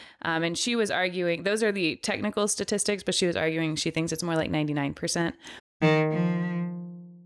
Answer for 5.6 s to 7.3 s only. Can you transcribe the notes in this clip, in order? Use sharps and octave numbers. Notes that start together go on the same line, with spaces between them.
D#3
F3